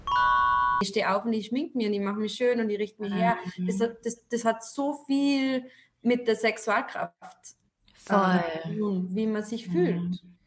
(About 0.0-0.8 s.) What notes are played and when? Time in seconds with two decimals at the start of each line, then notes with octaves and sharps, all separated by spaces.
0.07 C#6
0.12 B5
0.16 F#6